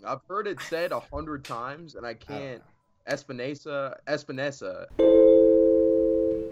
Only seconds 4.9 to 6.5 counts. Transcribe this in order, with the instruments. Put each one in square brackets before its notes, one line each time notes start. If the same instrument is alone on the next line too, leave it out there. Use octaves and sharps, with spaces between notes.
[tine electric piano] E4 A4 C5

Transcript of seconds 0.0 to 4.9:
I've heard it said a hundred times, and I can't. Epenesa, Epenesa.